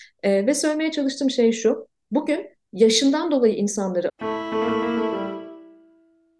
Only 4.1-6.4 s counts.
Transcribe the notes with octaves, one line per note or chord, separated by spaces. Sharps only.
A3 E4
A3
A#3
A3
A#3
A3
G3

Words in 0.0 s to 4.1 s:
E, ve söylemeye çalıştığım şey şu. Bugün yaşından dolayı insanları